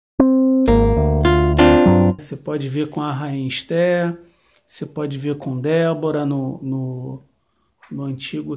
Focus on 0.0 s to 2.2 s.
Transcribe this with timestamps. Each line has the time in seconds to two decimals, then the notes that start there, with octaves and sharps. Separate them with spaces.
0.19 C4
0.68 G#1 A#3
0.97 D2
1.25 F4
1.58 C4 D4 F4
1.86 G2 F#3